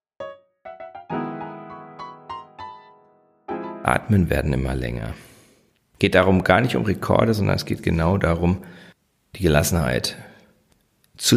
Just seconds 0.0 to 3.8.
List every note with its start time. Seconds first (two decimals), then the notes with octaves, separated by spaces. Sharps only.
0.20 C#5 D#5
0.65 E5 F#5
0.80 E5 F#5
0.95 F5 G5
1.10 D#3 G#3 B3 E4 G#5 A#5
1.41 G#5 A#5
1.70 B5 C#6
1.99 B5 C#6
2.30 A#5 C6
2.59 A5 B5
3.48 F3 G#3 C4 E4 G#4 G5 A5
3.63 A5 B5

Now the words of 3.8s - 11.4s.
atmen, werden immer länger. Geht darum gar nicht um Rekorde, sondern es geht genau darum, die Gelassenheit zu